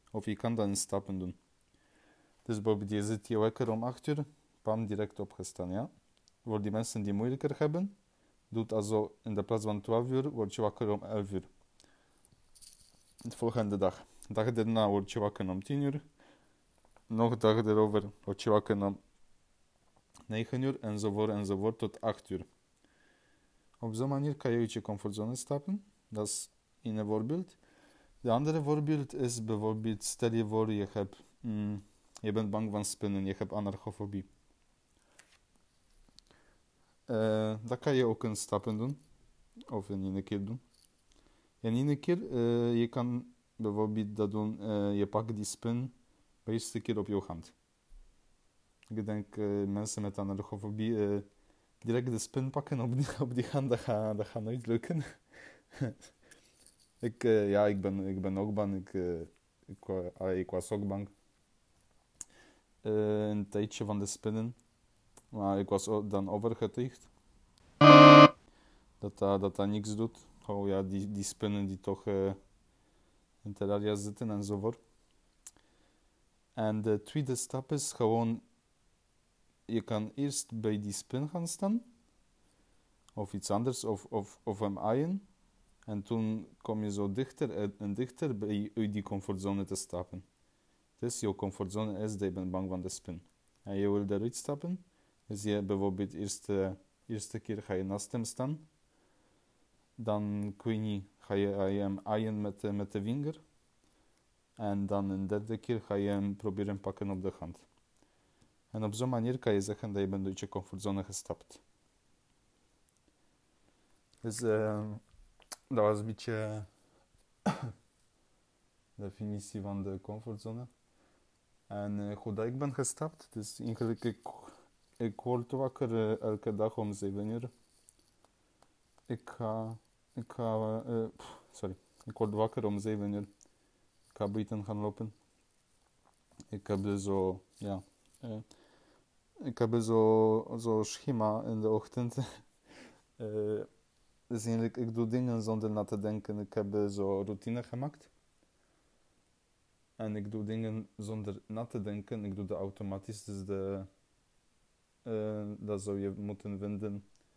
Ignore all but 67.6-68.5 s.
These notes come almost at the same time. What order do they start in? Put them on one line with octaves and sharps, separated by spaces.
D3 D#4 D4 C4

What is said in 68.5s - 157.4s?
dat dat, dat, niks doet. Oh ja, die, die spinnen die toch uh, in terraria zitten enzovoort. En de tweede stap is gewoon, je kan eerst bij die spin gaan staan, of iets anders, of, of, of hem aaien. En toen kom je zo dichter en dichter bij die comfortzone te stappen. Dus jouw comfortzone is je bent bang van de spin. En je wil eruit stappen, dus je bijvoorbeeld eerste, eerste keer ga je naast hem staan. Dan kun je, ga je, hem aaien met, met de vinger. En dan een derde keer ga je hem proberen pakken op de hand. En op zo'n manier kan je zeggen dat je bent uit je comfortzone gestapt. Dus uh, dat was een beetje de definitie van de comfortzone. En uh, ik ben gestapt. Dus eigenlijk, ik, ik word wakker uh, elke dag om 7 uur. Ik ga, ik ga, uh, sorry, ik word wakker om 7 uur. Ik ga buiten gaan lopen. Ik heb dus zo, ja, ik heb zo, zo schema in de ochtend. dus eigenlijk, ik doe dingen zonder na te denken. Ik heb zo routine gemaakt. En ik doe dingen zonder na te denken. Ik doe dat automatisch. Dus de, uh, dat zou je moeten vinden